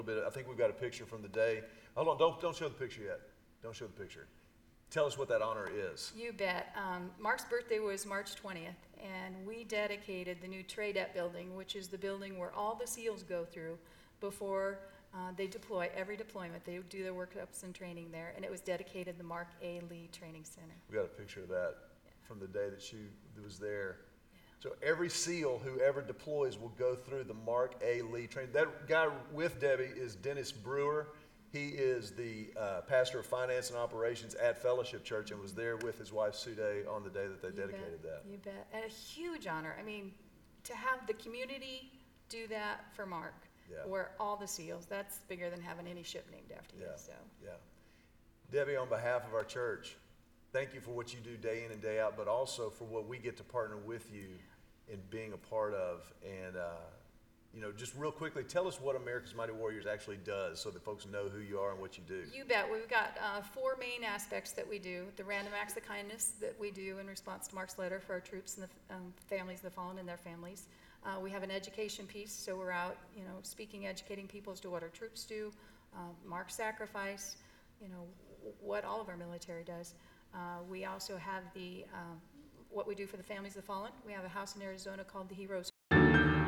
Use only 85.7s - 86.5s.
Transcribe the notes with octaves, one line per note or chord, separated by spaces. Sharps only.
D#2 D3 F#3 A6
G6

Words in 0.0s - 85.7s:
bit. I think we've got a picture from the day. Hold on, don't don't show the picture yet. Don't show the picture. Tell us what that honor is. You bet. Um, Marc's birthday was March 20th, and we dedicated the new Tradet building, which is the building where all the SEALs go through before uh, they deploy, every deployment. They do their workups and training there, and it was dedicated the Marc A. Lee Training Center. We got a picture of that from the day that she was there. So every SEAL who ever deploys will go through the Marc A. Lee training. That guy with Debbie is Dennis Brewer. He is the uh, pastor of finance and operations at Fellowship Church and was there with his wife Sude on the day that they You bet. dedicated that. You bet. And a huge honor. I mean, to have the community do that for Marc, Yeah. where all the SEALs, that's bigger than having any ship named after you. Yeah. So, Yeah. Debbie, on behalf of our church, thank you for what you do day in and day out, but also for what we get to partner with you in being a part of. And, uh, you know, just real quickly, tell us what America's Mighty Warriors actually does so that folks know who you are and what you do. You bet. We've got uh, four main aspects that we do. The random acts of kindness that we do in response to Marc's letter for our troops and the um, families of the fallen and their families. Uh, we have an education piece, so we're out, you know, speaking, educating people as to what our troops do, uh, Marc's sacrifice, you know, what all of our military does. Uh, we also have the um, what we do for the families of the fallen. We have a house in Arizona called the Heroes